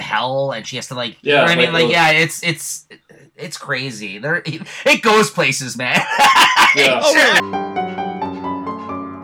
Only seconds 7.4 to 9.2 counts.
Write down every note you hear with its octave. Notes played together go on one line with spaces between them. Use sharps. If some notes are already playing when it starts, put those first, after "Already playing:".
Already playing: G2 C6
G2 G5
F#3 F#5
G2 G5
F#2 A5
F#2 B5
A3 C6
F#2 D6